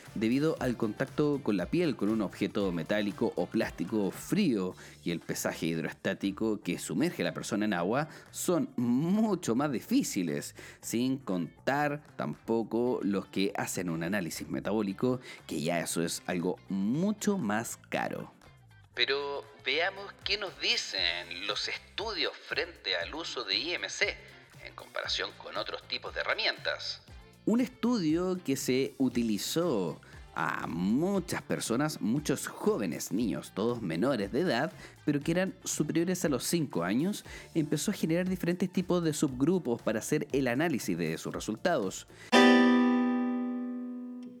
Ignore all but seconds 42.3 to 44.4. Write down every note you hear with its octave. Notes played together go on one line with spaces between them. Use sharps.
B3 C4 E4 G4 D5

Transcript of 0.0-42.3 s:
debido al contacto con la piel con un objeto metálico o plástico frío y el pesaje hidroestático que sumerge a la persona en agua son mucho más difíciles, sin contar tampoco los que hacen un análisis metabólico, que ya eso es algo mucho más caro. Pero Veamos qué nos dicen los estudios frente al uso de IMC en comparación con otros tipos de herramientas. Un estudio que se utilizó a muchas personas, muchos jóvenes niños, todos menores de edad, pero que eran superiores a los 5 años, empezó a generar diferentes tipos de subgrupos para hacer el análisis de sus resultados.